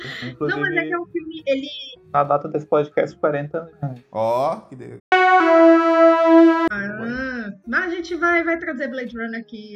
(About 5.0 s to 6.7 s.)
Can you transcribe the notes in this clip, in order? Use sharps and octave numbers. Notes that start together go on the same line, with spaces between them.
F#4
E4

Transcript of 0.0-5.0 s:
Inclusive, Não, mas é que é um filme, ele... na data desse podcast, 40 anos. Ó, que de...